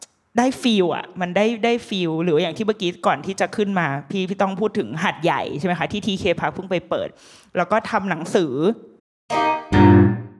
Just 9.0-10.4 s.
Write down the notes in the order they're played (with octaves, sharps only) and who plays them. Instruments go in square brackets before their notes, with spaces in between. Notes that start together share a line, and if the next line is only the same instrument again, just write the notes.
[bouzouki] A#3 D#4 G4
[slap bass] G2 A#2 [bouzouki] F#3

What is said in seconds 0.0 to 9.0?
ได้ฟีลอะมันได้ได้ฟีลหรืออย่างที่เมื่อกี้ก่อนที่จะขึ้นมาพี่พี่ต้องพูดถึงหัดใหญ่ใช่ไหมคะที่ทีเคพาเพิ่งไปเปิดแล้วก็ทำหนังสือ